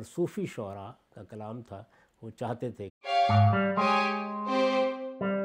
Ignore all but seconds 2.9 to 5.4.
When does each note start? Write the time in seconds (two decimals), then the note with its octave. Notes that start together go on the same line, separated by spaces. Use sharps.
3.05 G4 C#5 F5
3.29 G#2
3.53 G3
3.77 G#3 G4 C#5 G#5
4.48 C4 G4 C5 G5
5.21 G3